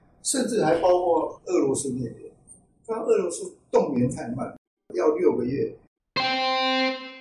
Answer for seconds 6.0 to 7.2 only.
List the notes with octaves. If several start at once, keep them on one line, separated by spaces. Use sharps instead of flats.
C5 G5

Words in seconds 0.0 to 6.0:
甚至还包括俄罗斯那边，他俄罗斯动员太慢。要六个月，